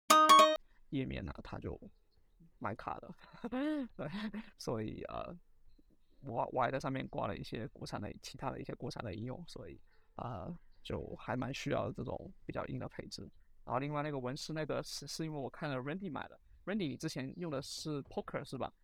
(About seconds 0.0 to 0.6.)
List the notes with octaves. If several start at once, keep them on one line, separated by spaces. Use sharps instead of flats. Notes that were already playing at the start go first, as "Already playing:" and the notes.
D#4 D#6
C#6
D#5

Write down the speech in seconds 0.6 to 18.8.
页面呢、它就蛮卡的。对，所以呃我我还在上面挂了一些国产的其他的一些国产的应用，所以啊、呃就还蛮需要这种比较硬的配置。然后另外那个文师那个是是因为我看了 Randy 买的，Randy 你之前用的是 Poker 是吧？